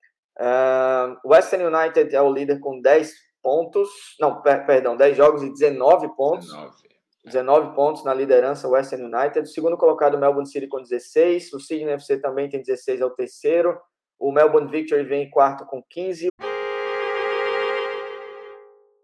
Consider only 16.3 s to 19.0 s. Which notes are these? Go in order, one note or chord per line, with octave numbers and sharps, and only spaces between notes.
G4 G#4 A#4 C5